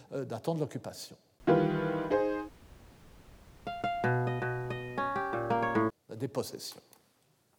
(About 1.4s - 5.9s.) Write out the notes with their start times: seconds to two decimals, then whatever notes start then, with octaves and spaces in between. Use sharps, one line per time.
1.47 D#3 E3 G3 F4 B4
2.10 D#4 G#4 C5
3.67 F5
3.84 F5
4.04 B2
4.27 D#5
4.42 B2
4.70 D#5
4.98 C#4
5.16 G4
5.33 A#2
5.50 A#3
5.62 C#5
5.75 A2